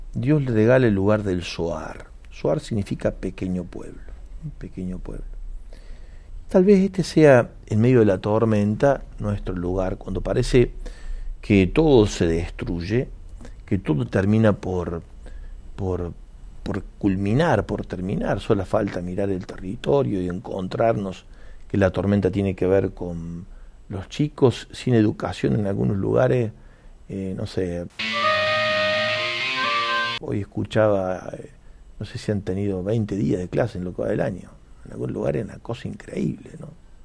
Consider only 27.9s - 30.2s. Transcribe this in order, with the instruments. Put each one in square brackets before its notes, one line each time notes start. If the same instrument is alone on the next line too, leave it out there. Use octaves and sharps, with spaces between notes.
[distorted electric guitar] A2
[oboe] D5
[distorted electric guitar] G2 [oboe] D#5
[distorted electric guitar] A2
G2
A2
A2
A#2
C3
[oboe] C5
[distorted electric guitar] A#2 [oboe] D5
[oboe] C5